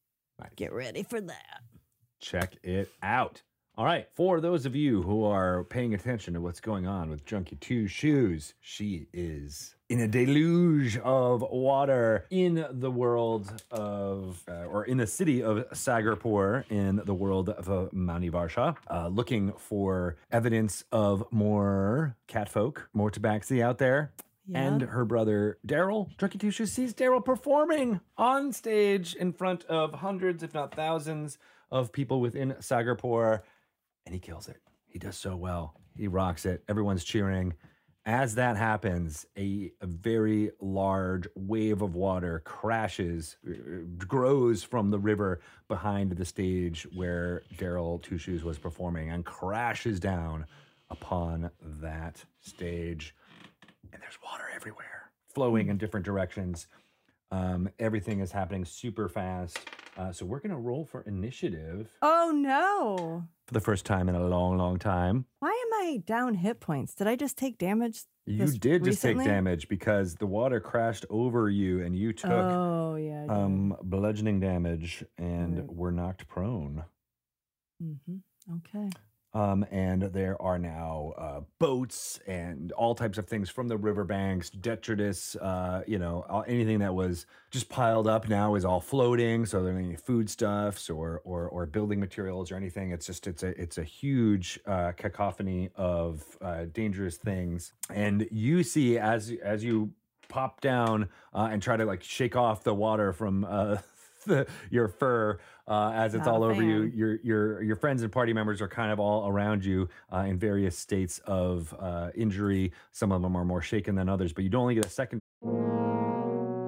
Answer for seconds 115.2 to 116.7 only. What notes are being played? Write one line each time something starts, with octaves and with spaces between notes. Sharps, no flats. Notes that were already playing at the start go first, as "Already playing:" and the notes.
A2 F3 G#3 A#3
B2 F#3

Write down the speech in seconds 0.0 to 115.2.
Nice. Get ready for that. check it out. All right, for those of you who are paying attention to what's going on with Junkie Two Shoes, she is in a deluge of water in the world of, uh, or in the city of Sagarpur in the world of uh, Mani Varsha, uh, looking for evidence of more catfolk, more tabaxi out there. Yeah. And her brother Daryl, Shoes, sees Daryl performing on stage in front of hundreds, if not thousands, of people within Sagarpur, and he kills it. He does so well. He rocks it. Everyone's cheering. As that happens, a, a very large wave of water crashes, uh, grows from the river behind the stage where Daryl Two Shoes was performing and crashes down upon that stage and there's water everywhere, flowing in different directions. Um, everything is happening super fast. Uh, so we're gonna roll for initiative Oh no! for the first time in a long, long time. Why am I down hit points? Did I just take damage? You did just recently? take damage because the water crashed over you, and you took Oh yeah. Um, bludgeoning damage and Right. were knocked prone. Mm-hmm. Okay. Um, and there are now uh, boats and all types of things from the riverbanks, detritus, uh, you know, anything that was just piled up now is all floating. So there are any foodstuffs or, or or building materials or anything. It's just it's a it's a huge uh, cacophony of uh, dangerous things. And you see as as you pop down uh, and try to like shake off the water from uh, the, your fur uh, as it's Not all over you. Your your your friends and party members are kind of all around you uh, in various states of uh, injury. Some of them are more shaken than others, but you don't only get a second